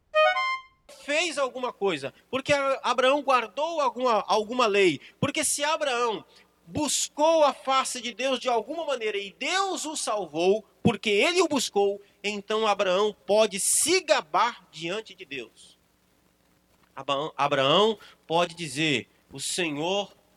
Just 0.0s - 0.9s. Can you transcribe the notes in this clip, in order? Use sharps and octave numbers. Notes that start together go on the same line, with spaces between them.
D#5
F#5
C6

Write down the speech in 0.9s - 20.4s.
fez alguma coisa, porque Abraão guardou alguma, alguma lei, porque se Abraão buscou a face de Deus de alguma maneira e Deus o salvou, porque ele o buscou, então Abraão pode se gabar diante de Deus. Abraão pode dizer: O Senhor